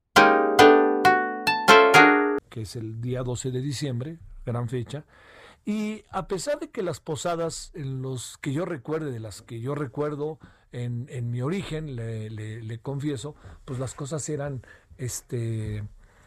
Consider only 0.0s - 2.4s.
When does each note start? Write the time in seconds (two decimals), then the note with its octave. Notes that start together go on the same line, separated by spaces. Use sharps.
0.16 G#3 A#3 C#4 D#4 G4
0.59 A3 B3 D4 G4
1.05 F#4
1.47 A5
1.68 C#4 F4 A4 C5 D5 E5
1.94 D4 F#4 G#4 A#4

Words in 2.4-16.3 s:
Que es el día 12 de diciembre, gran fecha. Y a pesar de que las posadas, en los que yo recuerde, de las que yo recuerdo en, en mi origen, le, confieso, pues las cosas eran, este,